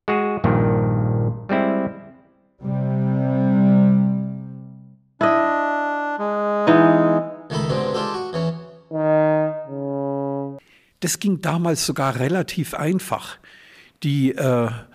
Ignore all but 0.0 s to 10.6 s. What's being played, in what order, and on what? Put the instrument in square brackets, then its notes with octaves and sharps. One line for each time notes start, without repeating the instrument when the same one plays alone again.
[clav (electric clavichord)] G#3 F#4 G#4
A#1 G2 A#2 D#3
G3 G#3 C4 E4
[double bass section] C3 G3
[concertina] D4 [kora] E4 D#5
[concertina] G#3
[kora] E3 B3 D#4
[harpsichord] C#2 D#3 A3 D#4 A4 B5
G2 B2 D3 G#3 C4
G3 G#3 D4 F4 G4 A4
F#4
E2 E3 C#4
[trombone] D#3
C#3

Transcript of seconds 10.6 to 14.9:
Das ging damals sogar relativ einfach. Die äh,